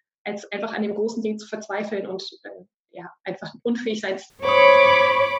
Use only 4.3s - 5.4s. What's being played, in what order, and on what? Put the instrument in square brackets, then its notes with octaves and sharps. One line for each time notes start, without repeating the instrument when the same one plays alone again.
[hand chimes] C5 D#6 [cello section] C#5 [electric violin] B5 D6